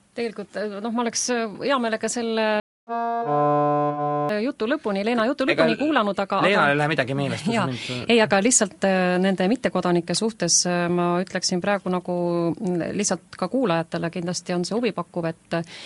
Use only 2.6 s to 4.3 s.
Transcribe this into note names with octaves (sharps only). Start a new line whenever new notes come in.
A#3
D3
D3